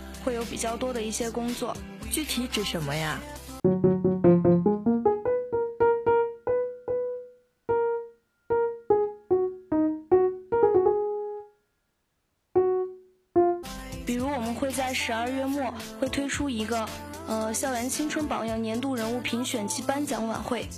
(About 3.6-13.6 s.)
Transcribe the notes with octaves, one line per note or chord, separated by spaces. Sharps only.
F#3
F#3
F#3
F3
F3
G#3
A#3
G#4
B4
A#4
A#4
A#4
B4
B4
A#4
A#4
G#4
F#4
D#4
F#4
A#4
G#4
F#4
G#4
F#4
F4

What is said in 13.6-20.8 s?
比如我们会在十二月末会推出一个呃校园青春榜样年度人物评选及颁奖晚会。